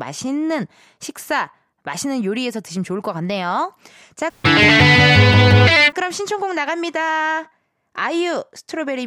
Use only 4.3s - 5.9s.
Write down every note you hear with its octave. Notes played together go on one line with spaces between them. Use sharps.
D3 E3
G#3
D3
A3
D3 B3
D3
G#2
G#2
G#2
E4
D4